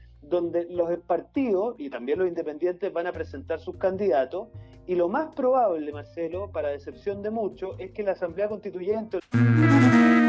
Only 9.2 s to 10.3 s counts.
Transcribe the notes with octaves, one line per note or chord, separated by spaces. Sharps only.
A#2 B3
D#4
E4
C#4
B3
A#3 D#4